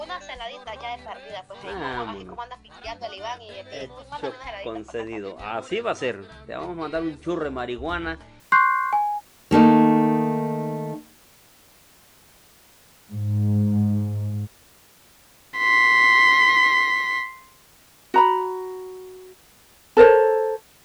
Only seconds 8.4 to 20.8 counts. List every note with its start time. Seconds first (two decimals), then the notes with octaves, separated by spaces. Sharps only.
8.52 C6 C#6 F#6 G6 C7
8.93 G#5
9.51 D#3 A3 A#3 D#4
13.12 G#2
15.59 C6 B6
18.14 F#4 A#5 B5
19.97 A4 A#4 C5 C#5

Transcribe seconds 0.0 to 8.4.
una celadita ya de perdida, pues ahí como, así Vámonos. como anda piqueando el Iván y el una celadita. concedido. Así va a ser. Te vamos a mandar un churro de marihuana